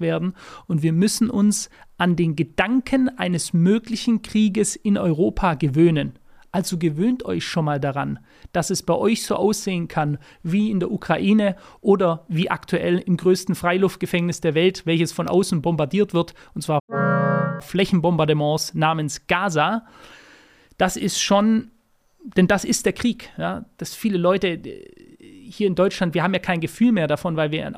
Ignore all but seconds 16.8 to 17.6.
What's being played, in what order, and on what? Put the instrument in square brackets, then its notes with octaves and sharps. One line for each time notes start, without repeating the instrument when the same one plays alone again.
[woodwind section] C#3 E3 G3 A#3